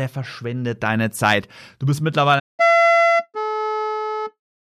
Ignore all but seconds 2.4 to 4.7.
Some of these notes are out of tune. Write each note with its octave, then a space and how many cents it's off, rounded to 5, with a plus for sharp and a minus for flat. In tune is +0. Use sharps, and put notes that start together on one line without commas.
E5 +45
A4 -40